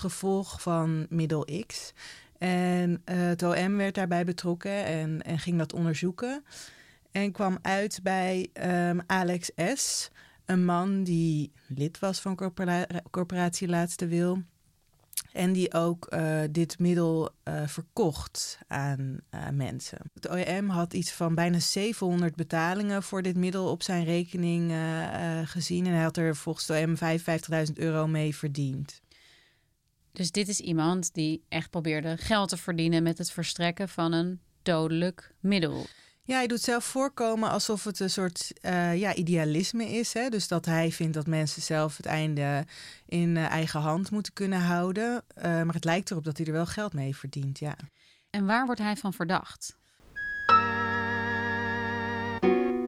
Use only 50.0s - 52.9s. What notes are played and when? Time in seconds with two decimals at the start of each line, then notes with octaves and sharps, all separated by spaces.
50.16 G#6
50.49 G2 A#3 A#5 E6
52.42 B3 C#4 F4 F#4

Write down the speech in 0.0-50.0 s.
gevolg van middel X. En het OM werd daarbij betrokken en, en ging dat onderzoeken. En kwam uit bij um, Alex S., een man die lid was van corpora Corporatie Laatste Wil. En die ook uh, dit middel uh, verkocht aan uh, mensen. Het OEM had iets van bijna 700 betalingen voor dit middel op zijn rekening gezien. En hij had er volgens het OM 55.000 euro mee verdiend. Dus dit is iemand die echt probeerde geld te verdienen met het verstrekken van een dodelijk middel. Ja, hij doet zelf voorkomen alsof het een soort uh, ja, idealisme is. Hè? Dus dat hij vindt dat mensen zelf het einde in uh, eigen hand moeten kunnen houden. Uh, maar het lijkt erop dat hij er wel geld mee verdient, ja. En waar wordt hij van verdacht?